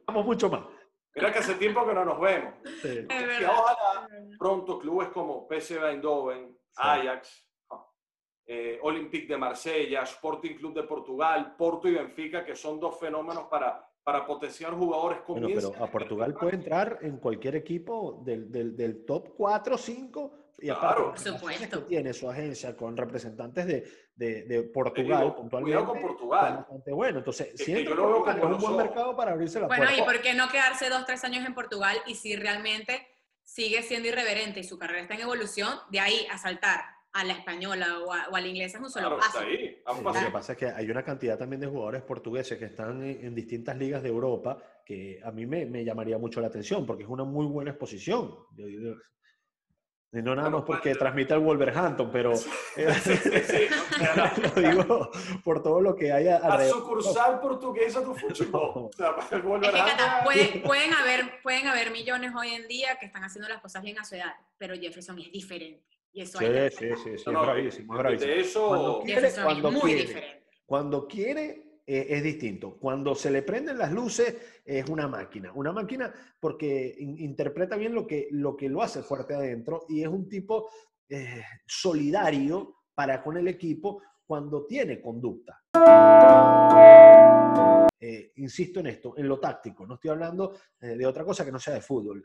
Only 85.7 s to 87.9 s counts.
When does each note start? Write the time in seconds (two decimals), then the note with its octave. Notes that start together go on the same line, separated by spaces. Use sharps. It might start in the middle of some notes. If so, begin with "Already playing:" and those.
85.74 E4
85.86 B2 A3 D4
86.21 C4
86.28 B2 A3 D4
86.70 B2 A3 E4
87.13 B2 A3
87.55 A2 E3 G3 D4